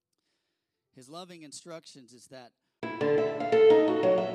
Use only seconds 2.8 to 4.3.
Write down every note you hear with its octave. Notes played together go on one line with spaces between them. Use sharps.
E4
D3
E5
F5
A4
D#4
F#4
F#3
E5